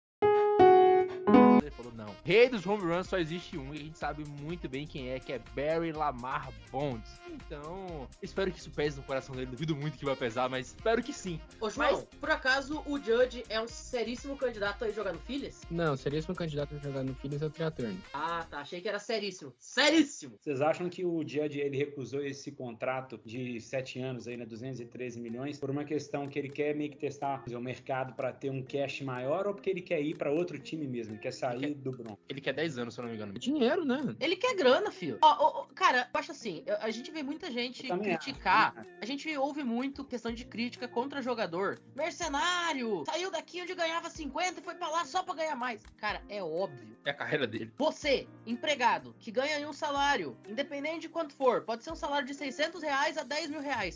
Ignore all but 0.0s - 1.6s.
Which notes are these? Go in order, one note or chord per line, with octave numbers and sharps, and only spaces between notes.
G#4
F#4
G#3
B3